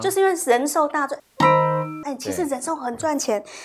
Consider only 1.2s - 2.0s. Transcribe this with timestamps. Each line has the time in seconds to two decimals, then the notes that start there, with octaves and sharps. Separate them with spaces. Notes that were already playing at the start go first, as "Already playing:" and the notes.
1.40 D#3 D#4 C5 A#5 B5 E6 D7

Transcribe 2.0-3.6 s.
哎，其实人寿很赚钱。